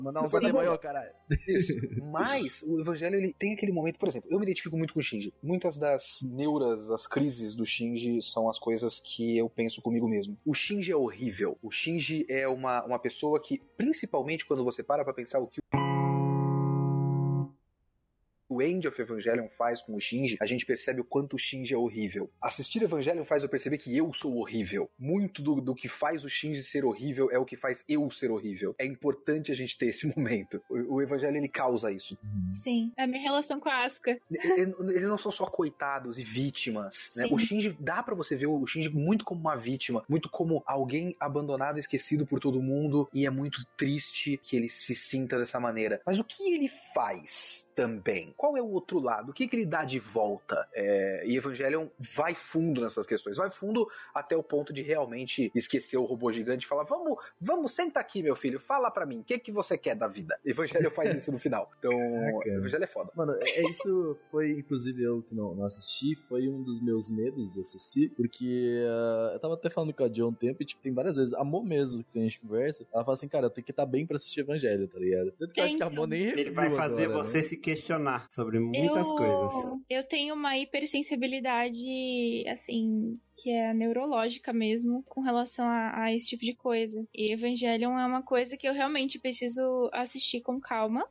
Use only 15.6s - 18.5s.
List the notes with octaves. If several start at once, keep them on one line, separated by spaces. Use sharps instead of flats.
C#3 F3 B5